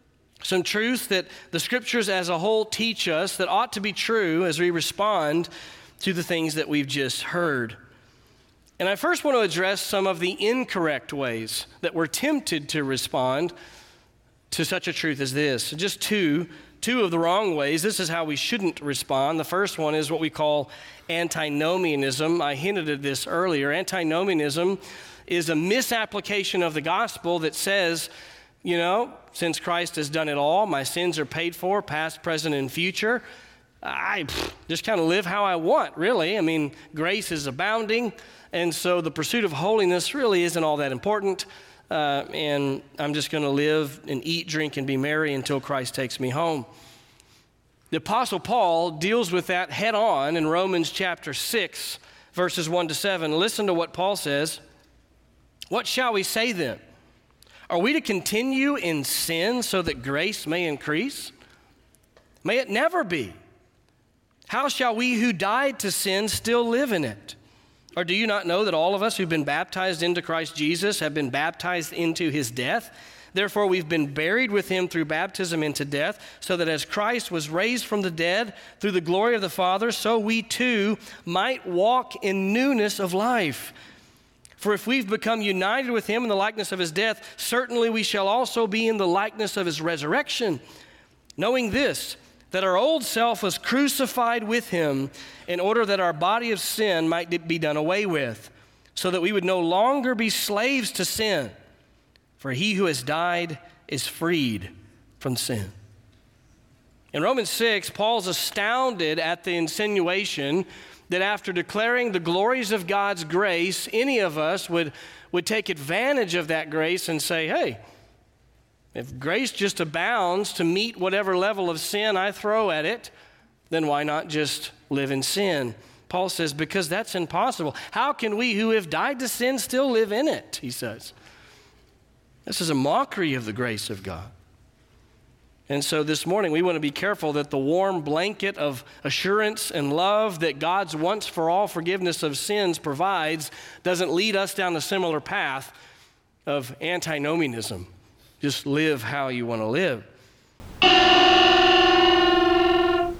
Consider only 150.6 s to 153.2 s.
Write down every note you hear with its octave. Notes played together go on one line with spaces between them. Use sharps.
F4 F#4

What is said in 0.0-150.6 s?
some truths that the scriptures as a whole teach us that ought to be true as we respond to the things that we've just heard. And I first want to address some of the incorrect ways that we're tempted to respond to such a truth as this. Just two, two of the wrong ways. This is how we shouldn't respond. The first one is what we call antinomianism. I hinted at this earlier. Antinomianism is a misapplication of the gospel that says, you know, since Christ has done it all, my sins are paid for, past, present, and future. I just kind of live how I want, really. I mean, grace is abounding. And so the pursuit of holiness really isn't all that important. Uh, and I'm just going to live and eat, drink, and be merry until Christ takes me home. The Apostle Paul deals with that head on in Romans chapter 6, verses 1 to 7. Listen to what Paul says. What shall we say then? Are we to continue in sin so that grace may increase? May it never be. How shall we who died to sin still live in it? Or do you not know that all of us who've been baptized into Christ Jesus have been baptized into his death? Therefore, we've been buried with him through baptism into death, so that as Christ was raised from the dead through the glory of the Father, so we too might walk in newness of life. For if we've become united with him in the likeness of his death, certainly we shall also be in the likeness of his resurrection. Knowing this, that our old self was crucified with him in order that our body of sin might be done away with, so that we would no longer be slaves to sin. For he who has died is freed from sin. In Romans 6, Paul's astounded at the insinuation that after declaring the glories of God's grace, any of us would, would take advantage of that grace and say, hey, if grace just abounds to meet whatever level of sin I throw at it, then why not just live in sin? Paul says, because that's impossible. How can we who have died to sin still live in it? He says. This is a mockery of the grace of God. And so this morning, we want to be careful that the warm blanket of assurance and love that God's once for all forgiveness of sins provides doesn't lead us down a similar path of antinomianism just live how you want to live.